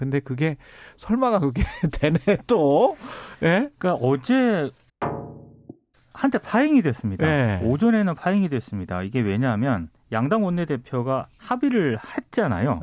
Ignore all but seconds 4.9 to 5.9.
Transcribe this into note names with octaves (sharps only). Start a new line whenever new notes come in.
D#2 A2 C#3 F3 A#3 D4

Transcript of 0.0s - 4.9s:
근데 그게, 설마가 그게 되네, 또. 예? 그러니까 어제